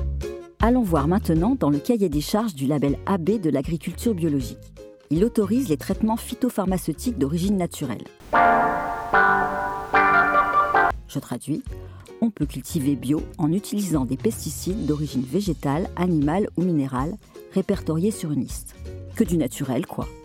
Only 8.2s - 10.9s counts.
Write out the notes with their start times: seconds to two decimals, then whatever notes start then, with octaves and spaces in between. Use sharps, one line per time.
8.33 F2 D3 F3 A#3 D4
9.13 D3 G3 D4
9.93 D3 G3 D4 G5
10.14 F5
10.34 D5
10.53 D5
10.74 D3 F3 G4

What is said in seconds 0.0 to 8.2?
Allons voir maintenant dans le cahier des charges du label AB de l'agriculture biologique. Il autorise les traitements phytopharmaceutiques d'origine naturelle.